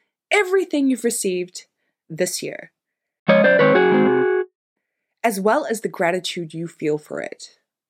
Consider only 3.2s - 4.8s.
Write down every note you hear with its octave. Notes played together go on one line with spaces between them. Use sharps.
F3 G#3 C#5 D#5
F#2 C5 D5
D#3 G#3 C4 B4 C#5
F#2 F#4 G#4
D#3 G#3 C4
C3